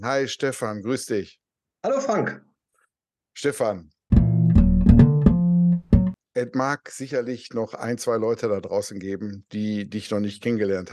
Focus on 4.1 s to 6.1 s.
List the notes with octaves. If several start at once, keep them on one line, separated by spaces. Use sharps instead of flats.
A#2 E3
D#1 F#3
D#1 F2
D3 D#3
F3
F#3